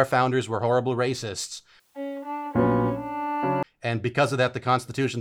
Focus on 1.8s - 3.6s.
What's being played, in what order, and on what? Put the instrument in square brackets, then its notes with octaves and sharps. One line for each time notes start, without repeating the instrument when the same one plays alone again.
[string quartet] C#4
D4
[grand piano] A#1 A#2 F#3 B3 [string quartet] C#4
[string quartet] D4
[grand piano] C#3 F#3 C#4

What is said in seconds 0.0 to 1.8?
founders were horrible racists,